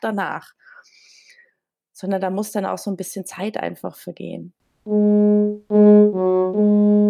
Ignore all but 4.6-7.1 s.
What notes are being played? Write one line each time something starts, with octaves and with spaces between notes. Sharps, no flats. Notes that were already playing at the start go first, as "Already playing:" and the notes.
G#3
G#3
F#3
G#3